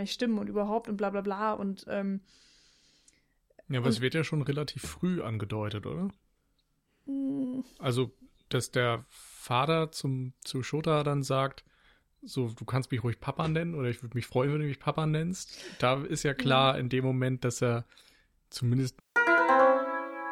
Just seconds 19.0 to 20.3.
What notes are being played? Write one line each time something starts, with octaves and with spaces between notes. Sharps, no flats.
A#4
E4
B4
C4
C#4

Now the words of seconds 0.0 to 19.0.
nicht stimmen und überhaupt und bla bla bla. Und ähm, ja, aber und, es wird ja schon relativ früh angedeutet, oder? Mm. Also, dass der Vater zum, zu Shota dann sagt, so, du kannst mich ruhig Papa nennen oder ich würde mich freuen, wenn du mich Papa nennst. Da ist ja klar in dem Moment, dass er zumindest